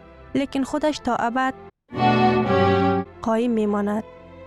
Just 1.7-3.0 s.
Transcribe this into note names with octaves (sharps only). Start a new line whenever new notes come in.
E2 B2 A3 D4 F#4
G2 F#3 C#4 G4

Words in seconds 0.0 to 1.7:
لیکن خودش تا ابد